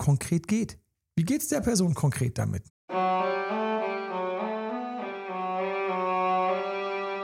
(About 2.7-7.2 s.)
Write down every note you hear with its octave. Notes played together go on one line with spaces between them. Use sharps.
F#3
G3
A3
G3
F#3
A3
B3
G3
F#3
G3
F#3
G3